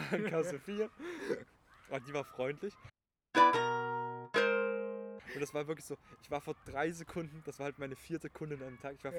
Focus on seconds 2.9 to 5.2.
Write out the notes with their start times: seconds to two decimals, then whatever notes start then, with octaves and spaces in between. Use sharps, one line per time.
3.35 B3 E4 B4 D5
3.53 B2 A#4 A#5
4.34 G#3 A#4 C5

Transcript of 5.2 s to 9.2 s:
Und das war wirklich so, ich war vor drei Sekunden, das war halt meine vierte Kundin am Tag, ich war Ja.